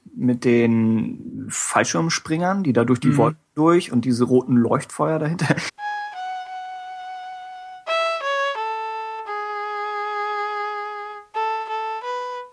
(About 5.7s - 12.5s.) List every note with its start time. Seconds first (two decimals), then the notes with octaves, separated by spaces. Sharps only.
5.80 G#5
6.15 F#5
6.50 F#5
7.88 E5
8.23 C#5
8.57 A4
9.27 G#4
11.35 A4
11.69 A4
12.04 B4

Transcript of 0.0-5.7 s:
mit den Fallschirmspringern, die da durch die mhm. Wolken durch und diese roten Leuchtfeuer dahinter.